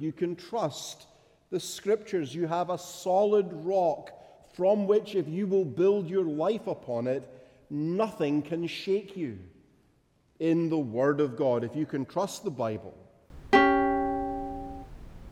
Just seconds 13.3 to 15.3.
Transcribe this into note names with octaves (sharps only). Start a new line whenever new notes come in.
C#4 G4